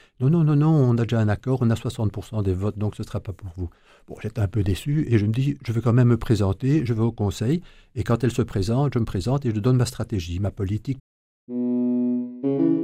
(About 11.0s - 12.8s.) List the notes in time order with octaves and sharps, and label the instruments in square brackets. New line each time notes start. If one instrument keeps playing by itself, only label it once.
[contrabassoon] B2
C#3
E3